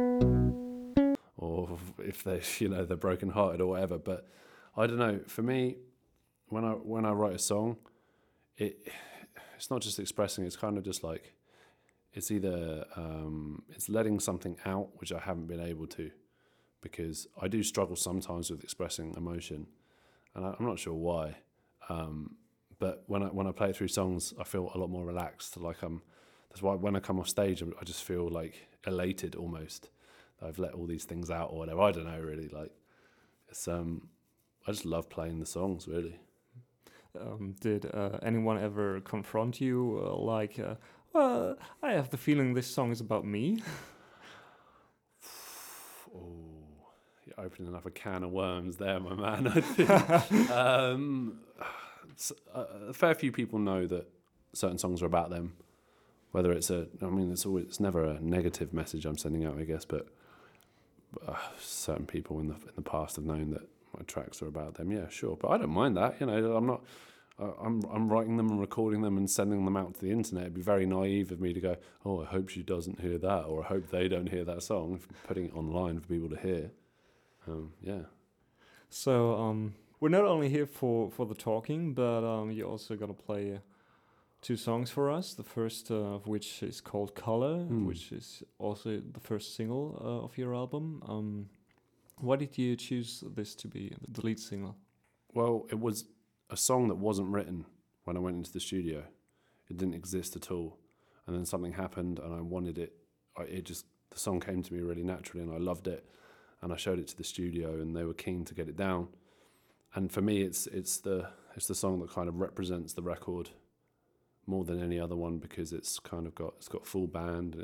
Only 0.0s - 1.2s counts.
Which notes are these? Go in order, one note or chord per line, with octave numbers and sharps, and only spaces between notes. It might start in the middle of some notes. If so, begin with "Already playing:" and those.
Already playing: B3
B1 B2
C#4